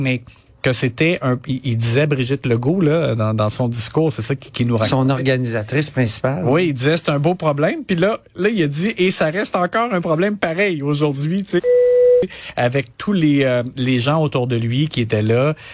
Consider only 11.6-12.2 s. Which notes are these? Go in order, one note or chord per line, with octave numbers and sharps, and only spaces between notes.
B4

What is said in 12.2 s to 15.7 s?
sais, avec tous les euh, les gens autour de lui qui étaient là,